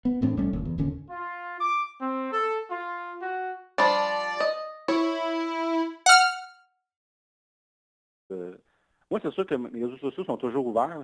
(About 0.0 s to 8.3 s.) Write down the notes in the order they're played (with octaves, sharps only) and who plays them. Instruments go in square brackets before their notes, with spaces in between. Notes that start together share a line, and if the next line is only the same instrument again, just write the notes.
[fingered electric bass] B3
E2 A2 C4 D4
B1 G3 A3 C#4
F#1 D#2 A#2
E2
D1 D#2 D3 C#4
[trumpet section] F4
D6
C4
A4
F4
F#4
[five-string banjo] F3 G3 D4 [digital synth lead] D5
[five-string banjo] D#5
[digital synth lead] E4 [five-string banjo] C#5
[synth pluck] F#5 F6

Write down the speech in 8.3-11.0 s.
euh. Moi, c'est sûr que mes réseaux sociaux sont toujours ouverts.